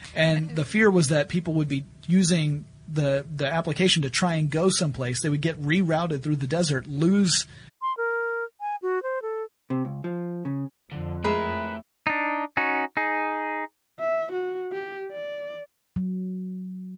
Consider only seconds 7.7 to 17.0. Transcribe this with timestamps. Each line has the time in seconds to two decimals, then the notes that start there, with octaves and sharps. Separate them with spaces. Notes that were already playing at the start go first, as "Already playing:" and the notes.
7.82 C6
7.97 A#4
8.61 G#5
8.82 F#4
9.03 C5
9.22 A4
9.70 C3
9.85 C#2
10.04 F3
10.45 C#3
10.92 F2 D3
11.24 A2 G#3 G#4 A#4 B4 E5
12.07 D4 D#4
12.57 C#4 D#4 F#4
12.97 D#4 G#4
14.00 E5
14.32 F#4
14.72 G4
15.11 D5
15.96 F#3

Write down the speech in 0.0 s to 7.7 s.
and the fear was that people would be using the the application to try and go someplace. They would get rerouted through the desert, lose